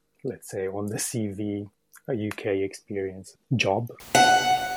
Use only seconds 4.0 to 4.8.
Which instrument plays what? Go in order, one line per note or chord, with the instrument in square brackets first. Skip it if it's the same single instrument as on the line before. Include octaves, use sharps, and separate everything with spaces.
[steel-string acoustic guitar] F#5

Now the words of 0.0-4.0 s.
let's say, on the CV, a UK experience job.